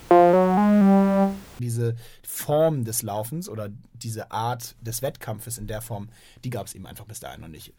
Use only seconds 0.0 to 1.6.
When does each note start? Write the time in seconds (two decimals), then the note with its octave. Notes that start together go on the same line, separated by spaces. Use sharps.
0.11 F3
0.33 F#3
0.57 G#3
0.81 G3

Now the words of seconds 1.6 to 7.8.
diese Form des Laufens oder diese Art des Wettkampfes in der Form, die gab es eben einfach bis dahin noch nicht.